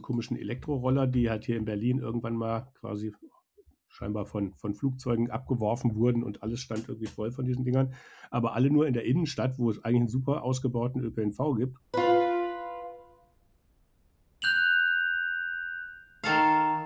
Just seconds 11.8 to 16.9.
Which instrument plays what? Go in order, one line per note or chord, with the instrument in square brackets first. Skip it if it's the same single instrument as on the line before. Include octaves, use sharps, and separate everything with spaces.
[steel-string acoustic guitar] F4 B4
[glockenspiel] F#6 G6 F7 F#7
[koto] D#3 A4 F5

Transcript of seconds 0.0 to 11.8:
komischen Elektroroller, die halt hier in Berlin irgendwann mal quasi scheinbar von, von Flugzeugen abgeworfen wurden und alles stand irgendwie voll von diesen Dingern. Aber alle nur in der Innenstadt, wo es eigentlich einen super ausgebauten ÖPNV gibt.